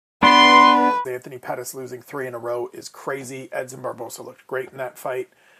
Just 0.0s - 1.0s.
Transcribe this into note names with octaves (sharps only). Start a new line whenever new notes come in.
B3 D4 B4 C6